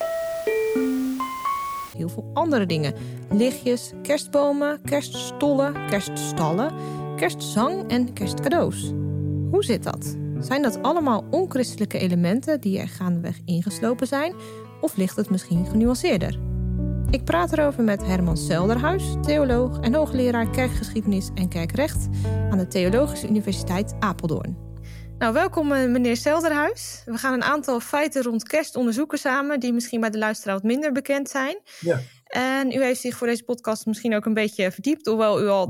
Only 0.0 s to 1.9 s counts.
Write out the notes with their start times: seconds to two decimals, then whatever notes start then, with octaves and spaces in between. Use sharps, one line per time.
0.01 E5
0.47 A4
0.76 C4
1.20 C6
1.45 C#6